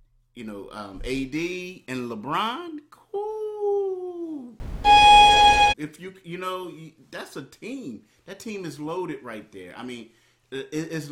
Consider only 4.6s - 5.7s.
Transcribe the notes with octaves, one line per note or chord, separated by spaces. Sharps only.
G#5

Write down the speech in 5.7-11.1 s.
If you, you know, you- that's a team. That team is loaded right there. I mean, it, it's